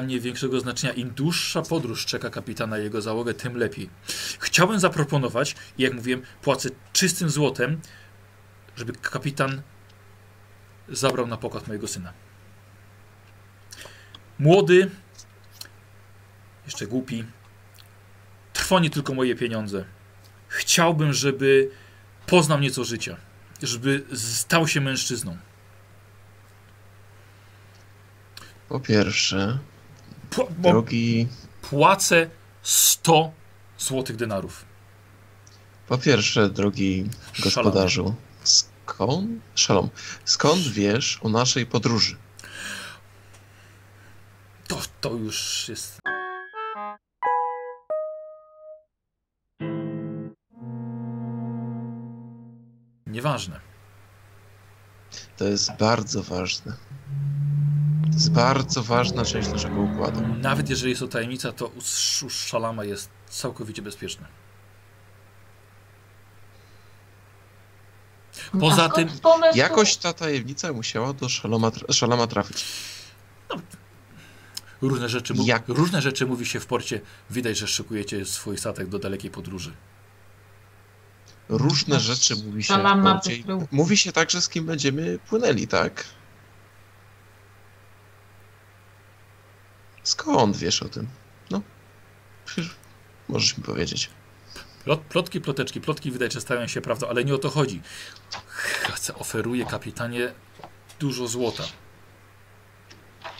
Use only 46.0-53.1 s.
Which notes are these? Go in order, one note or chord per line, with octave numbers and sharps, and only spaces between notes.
F#4 G6 G#6
A4
G#3
B4 G#5 B5
D#5
A2 D#3 E3 G#3 E4 C5
B2 A#3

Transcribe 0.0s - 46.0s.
mnie większego znaczenia. Im dłuższa podróż czeka kapitana i jego załogę, tym lepiej. Chciałbym zaproponować, jak mówiłem, płacę czystym złotem, żeby kapitan zabrał na pokład mojego syna. Młody, jeszcze głupi, trwoni tylko moje pieniądze. Chciałbym, żeby poznał nieco życia, żeby stał się mężczyzną. Po pierwsze, drogi... płacę 100 złotych denarów. Po pierwsze, drogi gospodarzu, skąd... Szalom. Skąd wiesz o naszej podróży? To, to już jest